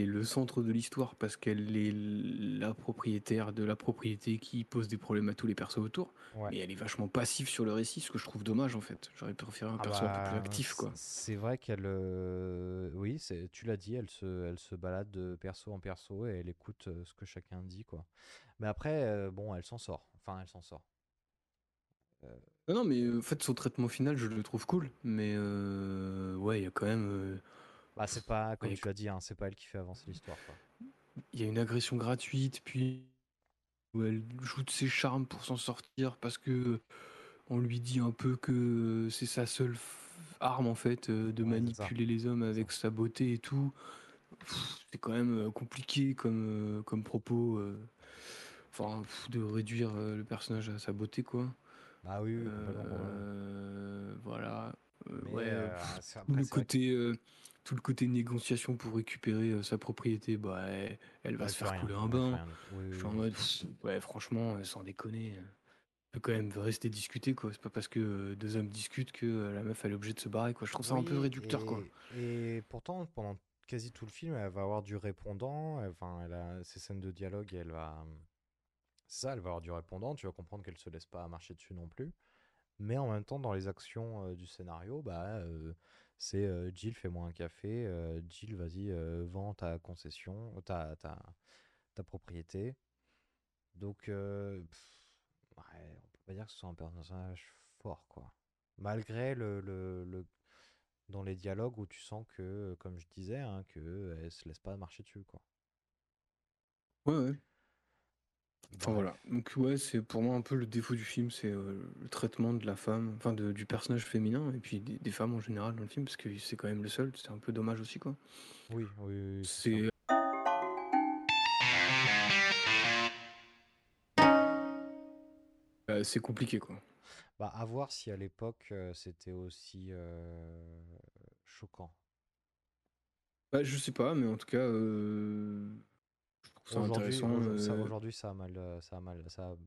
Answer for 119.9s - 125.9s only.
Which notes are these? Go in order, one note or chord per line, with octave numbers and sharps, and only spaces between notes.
C#4 E4 C#5 D#5 E5 D#6
G4
C#5 F5 A5 C6 D6
F#4
G#5
C#4 D#4 G5 G#5
A5
A#5
B2
F2
C3
G#2
G3
A#4
A2
A#2
C#4 D#4